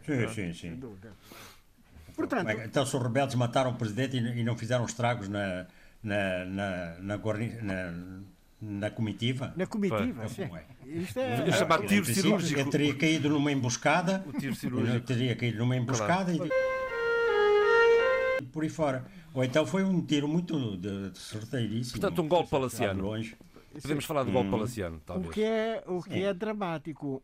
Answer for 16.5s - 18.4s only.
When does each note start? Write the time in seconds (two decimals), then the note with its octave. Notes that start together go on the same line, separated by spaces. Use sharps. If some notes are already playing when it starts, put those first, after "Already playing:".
Already playing: C5
16.91 A#4
17.28 G#4
17.65 A#4
18.03 C5